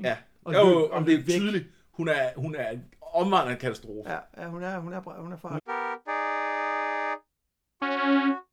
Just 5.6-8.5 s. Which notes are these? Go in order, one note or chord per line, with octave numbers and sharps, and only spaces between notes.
B3 G4 A#4
D#4 G#4 D5
C#4 F#4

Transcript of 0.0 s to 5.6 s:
ikke? ja. Og jo, løb- og det er væk. tydeligt. Hun er, hun er en omvandrende katastrofe. Ja, ja hun, er, hun, er, hun er farlig.